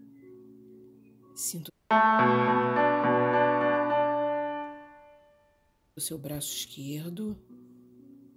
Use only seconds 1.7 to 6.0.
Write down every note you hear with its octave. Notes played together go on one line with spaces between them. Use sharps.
A3
B2
B2
D4
B2
D4
D4
D4